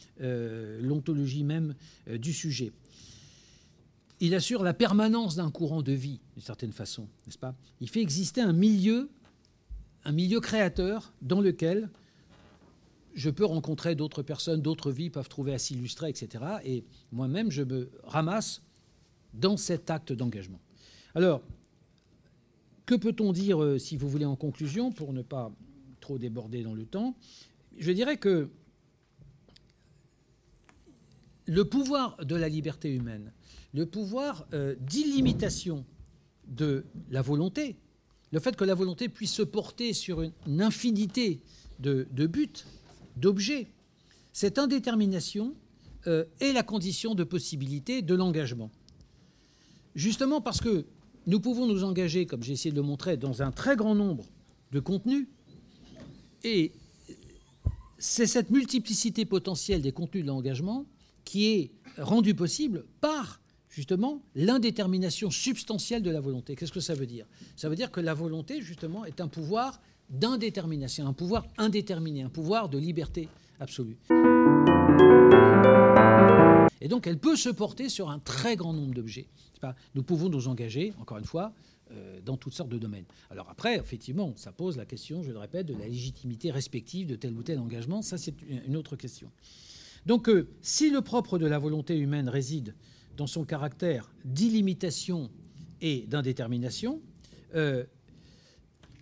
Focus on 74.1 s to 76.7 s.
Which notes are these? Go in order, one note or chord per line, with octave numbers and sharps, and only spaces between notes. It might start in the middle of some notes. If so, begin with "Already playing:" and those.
Already playing: B3 E4
B3
D3
F2 F4
D3
F#4
B3
A2 G4
G3
C5
G3
A2 C#5
G3
A#4
E3